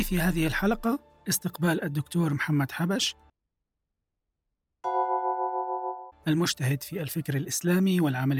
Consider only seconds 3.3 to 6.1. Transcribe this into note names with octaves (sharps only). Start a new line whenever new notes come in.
F#4 C5 F5 F#5 A5 B5